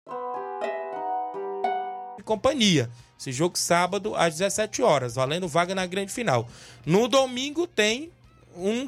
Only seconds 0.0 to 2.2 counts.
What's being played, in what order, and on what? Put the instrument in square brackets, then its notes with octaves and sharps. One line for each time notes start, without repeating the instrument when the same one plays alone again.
[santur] B3 C5 E5
G4 G#5
[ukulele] D#5 E5
[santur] D#4 F#5
G3 G4
[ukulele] F#5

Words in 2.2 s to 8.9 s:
e companhia. Esse jogo sábado às 17 horas, valendo vaga na grande final. No domingo tem um